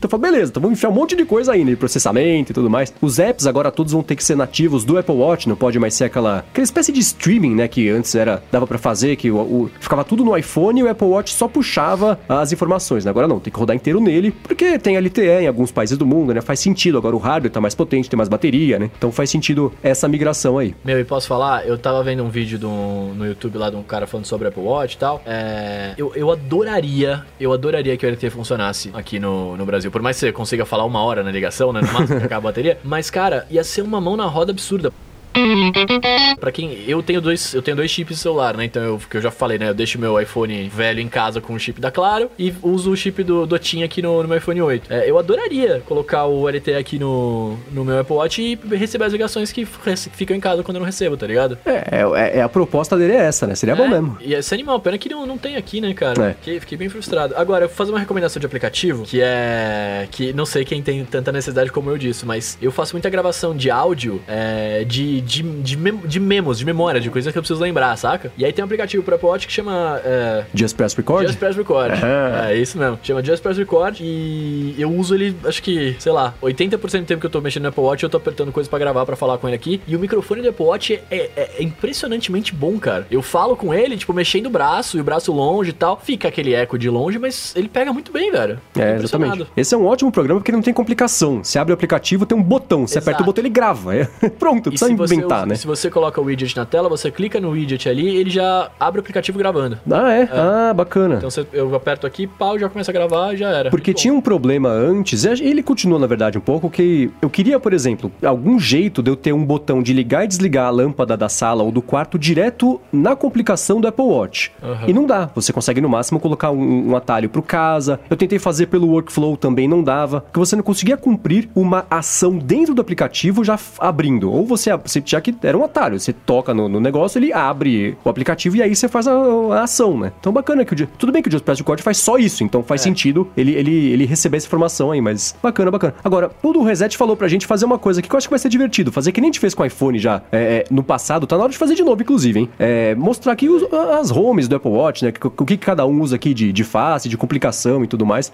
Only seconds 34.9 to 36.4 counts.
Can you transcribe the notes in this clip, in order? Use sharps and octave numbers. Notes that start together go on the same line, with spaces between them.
B3
A3
G3
F#3
G3
B3
B3
C#4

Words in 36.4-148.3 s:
Pra quem. Eu tenho dois, eu tenho dois chips de celular, né? Então, eu, que eu já falei, né? Eu deixo meu iPhone velho em casa com o chip da Claro e uso o chip do, do TIM aqui no, no meu iPhone 8. É, eu adoraria colocar o LTE aqui no, no meu Apple Watch e receber as ligações que ficam em casa quando eu não recebo, tá ligado? É, é, é a proposta dele é essa, né? Seria bom É, mesmo. E esse animal, pena que não, não tem aqui, né, cara? É. Fiquei, fiquei bem frustrado. Agora, eu vou fazer uma recomendação de aplicativo, que é. que não sei quem tem tanta necessidade como eu disso, mas eu faço muita gravação de áudio é, de, de, de, mem- de memos, de memória, de coisas que eu preciso lembrar, saca? E aí tem um aplicativo pro Apple Watch que chama. É, Just Press Record? Just Press Record. Aham. É isso mesmo. Chama Just Press Record e eu uso ele, acho que, sei lá, 80% do tempo que eu tô mexendo no Apple Watch, eu tô apertando coisa pra gravar, pra falar com ele aqui. E o microfone do Apple Watch é, é- é impressionantemente bom, cara. Eu falo com ele, tipo, mexendo o braço braço e o braço longe e tal. Fica aquele eco de longe, mas ele pega muito bem, velho. É, exatamente. Esse é um ótimo programa porque não tem complicação. Você abre o aplicativo, tem um botão. Você aperta o Exato. botão, ele grava. É, Pronto, precisa inventar, usa- né? se você coloca o widget na tela, você clica no widget ali ele já abre o aplicativo gravando. Ah, é? Ah, bacana. Então você- eu aperto aqui, pau, já começa a gravar e já era. Porque tinha um problema antes, e ele continua na verdade um pouco, que eu queria, por exemplo, algum jeito de eu ter um botão de ligar e desligar a lâmpada da sala ou do quarto direto na complicação do Apple Watch. Aham. E não dá. Você consegue no máximo colocar um, um atalho pro casa. Eu tentei fazer pelo workflow também, não dava. Porque você não conseguia cumprir uma ação dentro do aplicativo já abrindo. Ou você, você já que era um atalho, você toca no, no negócio, ele abre o aplicativo e aí você faz a, a ação, né? Então bacana que o dia. Tudo bem que o Just Code faz só isso, então faz É. sentido ele, ele, ele receber essa informação aí, mas bacana, bacana. Agora, o do Reset falou pra gente fazer uma coisa que eu acho que vai ser divertido. Fazer que nem a gente fez com o iPhone já é, é, no passado, tá na hora de fazer de novo, inclusive, hein? É, mostrar aqui os- as homes do Apple Watch, né? O que, cada um usa aqui de, de face, de complicação e tudo mais.